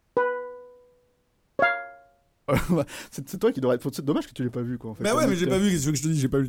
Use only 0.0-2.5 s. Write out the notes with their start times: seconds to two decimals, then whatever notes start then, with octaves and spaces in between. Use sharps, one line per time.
0.17 B4
1.59 C#5 F5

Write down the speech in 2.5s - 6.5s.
euh, c'est c'est toi qui devrais. C'est dommage que tu l'aies pas vu, quoi. En fait. Bah ouais, mais j'ai pas vu, qu'est-ce que je te dis, j'ai pas eu le